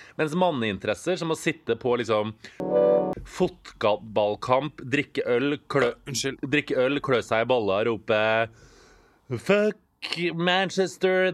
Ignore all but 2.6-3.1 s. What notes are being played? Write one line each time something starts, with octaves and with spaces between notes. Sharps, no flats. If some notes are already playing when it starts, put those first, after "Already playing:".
Already playing: E2 D3 F#3
B4 D5